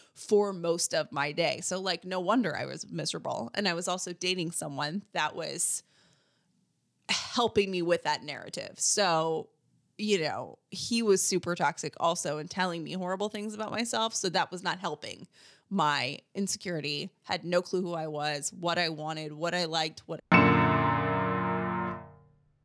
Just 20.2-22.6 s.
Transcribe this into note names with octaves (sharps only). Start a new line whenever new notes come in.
F#2 A#2 D3 C#7 E7